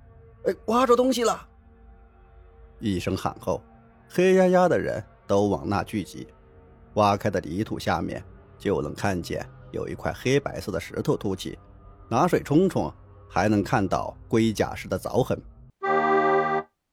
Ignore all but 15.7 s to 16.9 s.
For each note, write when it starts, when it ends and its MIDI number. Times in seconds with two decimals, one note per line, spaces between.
15.83 16.58 39
15.83 16.58 67